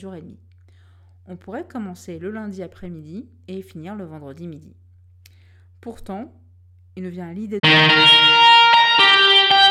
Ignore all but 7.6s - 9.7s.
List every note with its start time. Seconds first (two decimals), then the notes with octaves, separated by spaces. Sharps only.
7.64 D#3
7.90 A#4
8.74 A#5
8.99 G4
9.51 G5